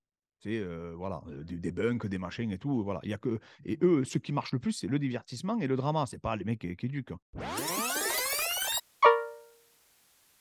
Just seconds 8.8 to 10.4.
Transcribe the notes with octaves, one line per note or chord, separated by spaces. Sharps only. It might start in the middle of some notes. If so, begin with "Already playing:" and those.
A#4 D5 B5 C#6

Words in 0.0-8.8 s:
C'est voilà, des, bunks, des machines et tout. Voilà. Il y a que... Et eux, ce qui marche le plus, c'est le divertissement et le drama. C'est pas les mecs qui, qui éduquent.